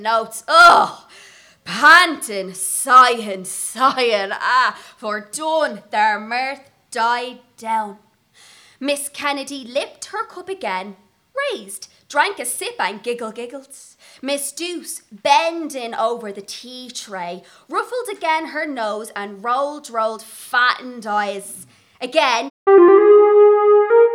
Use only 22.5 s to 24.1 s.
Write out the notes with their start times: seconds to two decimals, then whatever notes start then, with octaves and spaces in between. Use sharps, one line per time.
22.67 G4
22.78 F4
22.88 G4
22.98 G#4
23.90 A#4